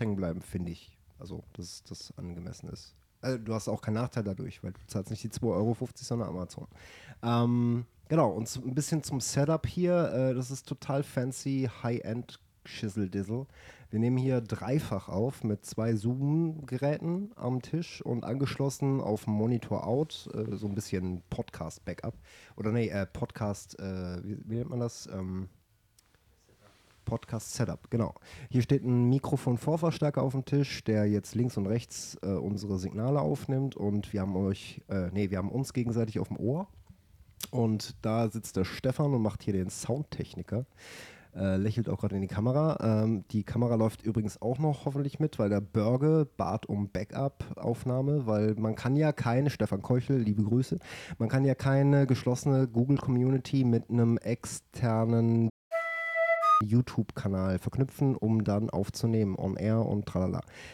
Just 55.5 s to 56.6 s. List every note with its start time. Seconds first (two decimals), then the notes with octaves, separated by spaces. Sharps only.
55.72 E5
56.42 D#6